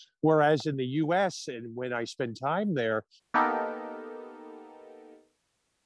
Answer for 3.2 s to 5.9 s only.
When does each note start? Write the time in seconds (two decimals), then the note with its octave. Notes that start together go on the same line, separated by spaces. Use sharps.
3.34 A#3 B3 D#4 G4 A4 A#4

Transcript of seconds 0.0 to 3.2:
Whereas in the US, and when I spend time there,